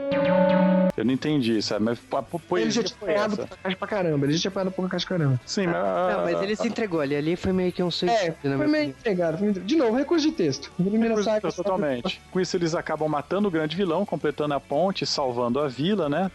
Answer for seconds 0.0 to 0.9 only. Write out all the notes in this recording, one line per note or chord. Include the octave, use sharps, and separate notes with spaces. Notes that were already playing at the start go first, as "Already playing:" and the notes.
Already playing: C#4
F3 D4
F3 C#4
F#3 D4
F#3 D#4